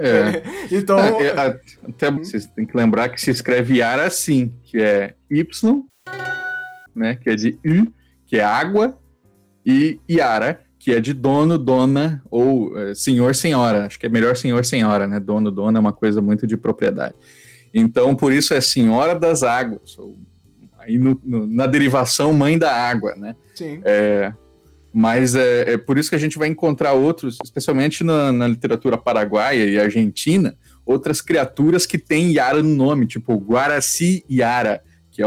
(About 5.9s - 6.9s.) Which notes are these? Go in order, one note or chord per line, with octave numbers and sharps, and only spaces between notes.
F#4
G4
F#4
F#5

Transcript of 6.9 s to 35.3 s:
né, que é de U, que é água, e Yara, que é de dono, dona, ou é, senhor, senhora. Acho que é melhor senhor, senhora, né? Dono, dona é uma coisa muito de propriedade. Então, por isso é senhora das águas, ou aí no, no, na derivação mãe da água, né? Sim. É, mas é, é, por isso que a gente vai encontrar outros, especialmente na, na literatura paraguaia e argentina, outras criaturas que têm Yara no nome, tipo Guaraci Yara, que é